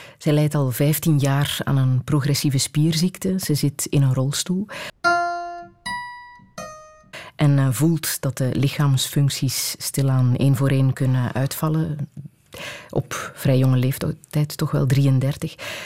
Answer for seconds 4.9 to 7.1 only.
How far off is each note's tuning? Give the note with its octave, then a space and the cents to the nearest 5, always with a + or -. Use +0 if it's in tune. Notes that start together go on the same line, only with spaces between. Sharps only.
F4 -10
B5 -20
D#5 -5